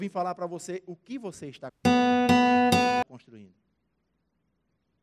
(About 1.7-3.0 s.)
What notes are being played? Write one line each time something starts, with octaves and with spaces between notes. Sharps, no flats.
B3
B3
B3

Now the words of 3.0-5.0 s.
construindo.